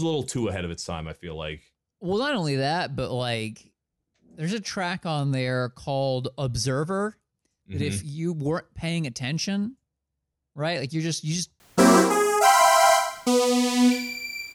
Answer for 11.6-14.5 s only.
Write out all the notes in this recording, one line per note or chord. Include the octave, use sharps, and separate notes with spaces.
F#3 A#3 C4 E4 G4
G#4
E5 F5 G5 B5 C6
B3
D7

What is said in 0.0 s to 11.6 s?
little too ahead of its time. I feel like. well, not only that, but like there's a track on there called Observer that if you weren't paying attention, right? Like you just you just